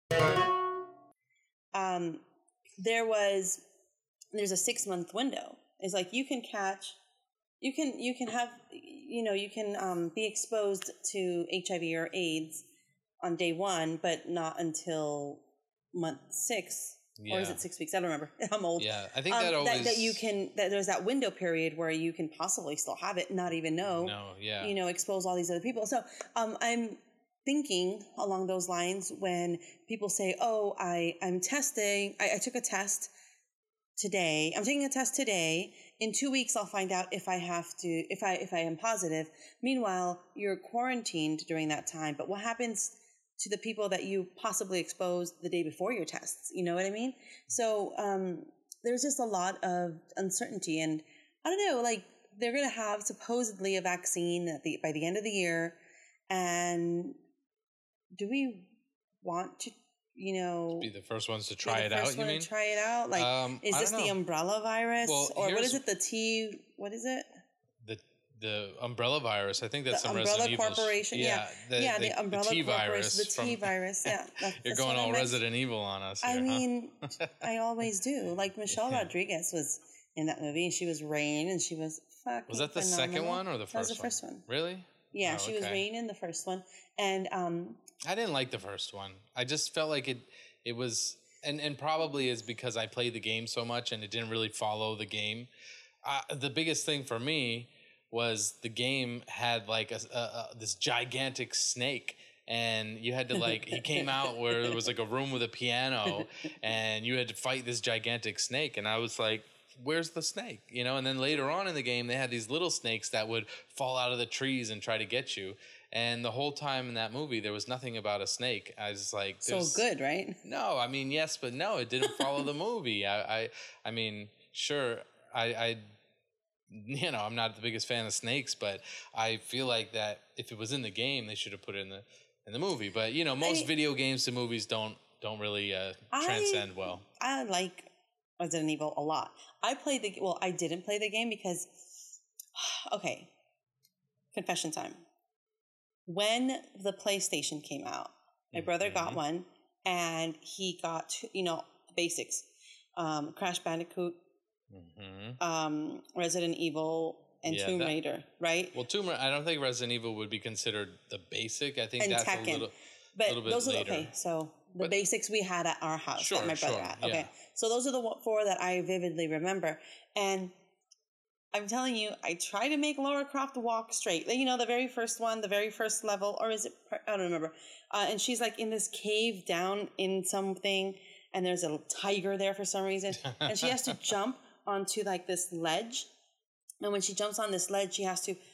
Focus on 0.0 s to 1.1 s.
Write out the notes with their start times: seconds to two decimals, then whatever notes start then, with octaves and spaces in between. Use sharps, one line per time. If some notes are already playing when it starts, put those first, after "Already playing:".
0.11 E3
0.19 D#3
0.28 F#3
0.36 F#4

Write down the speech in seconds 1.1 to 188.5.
um, there was there's a six month window. It's like you can catch, you can you can have you know you can um, be exposed to HIV or AIDS on day one, but not until month six. Or is it six weeks? I don't remember. I'm old. Yeah, I think Um, that always that, you can that there's that window period where you can possibly still have it, not even know No, yeah. you know expose all these other people so um, i'm thinking along those lines when people say oh i i'm testing I, I took a test today i'm taking a test today. In two weeks i'll find out if i have to if i if i am positive. Meanwhile you're quarantined during that time but what happens to the people that you possibly exposed the day before your tests? You know what i mean? So um there's just a lot of uncertainty and i don't know like they're going to have supposedly a vaccine at the by the end of the year and do we want to you know be the first ones to try the it out. first You one to mean? try it out like Um, is this the umbrella virus Well, or what is it the t what is it the the umbrella virus? I think that's the some umbrella Resident Evil. corporation yeah the, yeah the, umbrella T virus. the t virus yeah that's, You're going all. Resident Evil on us. I here, huh? mean, I always do. Like Michelle Yeah. Rodriguez was in that movie, and she was Rain, and she was fucking. was that the second one or the That was first the first one. Really? Yeah, Oh, she was okay. Rain in the first one, and um, I didn't like the first one. I just felt like it it was and and probably is because I played the game so much and it didn't really follow the game. Uh, the biggest thing for me was the game had like a, a, a this gigantic snake and you had to like he came out where there was like a room with a piano and you had to fight this gigantic snake and I was like where's the snake? You know and then later on in the game they had these little snakes that would fall out of the trees and try to get you. And the whole time in that movie there was nothing about a snake. I was like so good, right? no i mean yes but no it didn't follow the movie. I i, I mean sure i i you know i'm not the biggest fan of snakes but i feel like that if it was in the game they should have put it in the in the movie. But you know most I- video games to movies don't don't really uh, I- transcend well. I like Resident Evil a lot. I played the well, I didn't play the game because okay. Confession time. When the PlayStation came out, my brother got one and he got you know the basics. Um, Crash Bandicoot, hmm um, Resident Evil, and Yeah, Tomb that- Raider, right? well Tomb Raider, i don't think resident evil would be considered the basic i think And that's Tekken. a little But those are the, okay. So the But- basics we had at our house Sure, that my brother sure, had. Okay, yeah. so those are the four that I vividly remember, and I'm telling you, I try to make Laura Croft walk straight. You know, the very first one, the very first level, or is it? I don't remember. Uh, and she's like in this cave down in something, and there's a tiger there for some reason, and she has to jump onto like this ledge. And when she jumps on this ledge, she has to